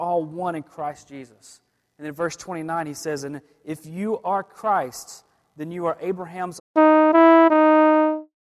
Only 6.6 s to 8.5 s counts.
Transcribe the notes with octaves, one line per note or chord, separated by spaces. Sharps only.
D#4
E4
D#4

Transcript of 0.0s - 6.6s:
all one in Christ Jesus. And in verse 29, he says, And if you are Christ's, then you are Abraham's